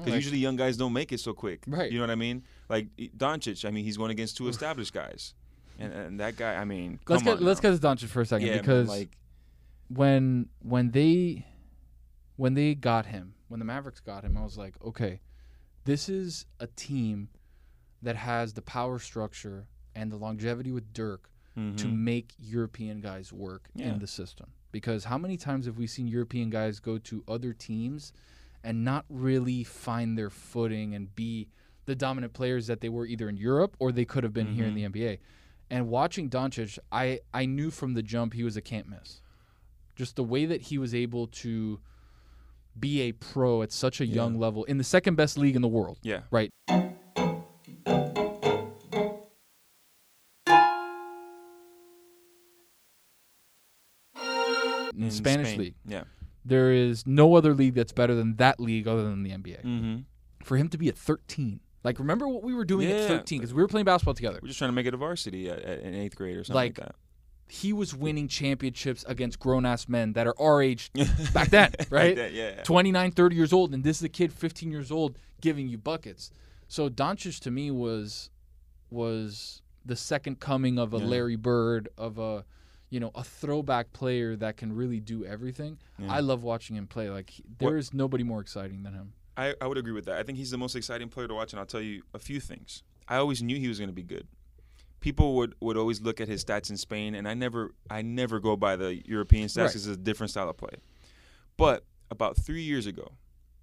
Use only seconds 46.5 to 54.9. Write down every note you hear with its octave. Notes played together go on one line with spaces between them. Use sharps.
F3 F#3 D#4 A5 A#5
F2 E3 A3 E4 D#6
A#1 B2 D3 G4
G#3 E4
C#2 G#2 A#3 A4 A#4
G#3 A3
F4 G#5
C4 A#4 F6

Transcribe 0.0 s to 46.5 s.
because Like- usually young guys don't make it so quick. Right. You know what I mean? Like Doncic. I mean, he's going against two established guys, and, and that guy. I mean, let's get let's now. get to Doncic for a second yeah, man, because like when when they when they got him, when the Mavericks got him, I was like, okay, this is a team that has the power structure and the longevity with Dirk to mhm. make European guys work Yeah. in the system. Because how many times have we seen European guys go to other teams and not really find their footing and be the dominant players that they were either in Europe or they could have been here in the NBA? And watching Doncic, I, I knew from the jump he was a can't miss. Just the way that he was able to be a pro at such a Yeah. young level in the second best league in the world, yeah, right?